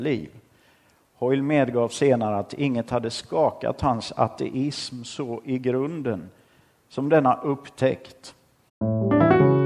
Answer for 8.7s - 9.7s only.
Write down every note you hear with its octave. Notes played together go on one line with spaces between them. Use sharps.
A2
G3
D4
E3 E4
F#4
C#3